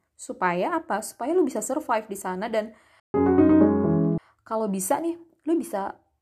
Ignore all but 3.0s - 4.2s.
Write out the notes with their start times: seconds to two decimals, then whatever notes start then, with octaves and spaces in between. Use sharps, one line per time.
3.14 F#2 G#4
3.26 F#4
3.37 F#2 D#4
3.49 D#4
3.60 G#3 C#4
3.84 E3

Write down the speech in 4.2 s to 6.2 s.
kalau bisa nih, lu bisa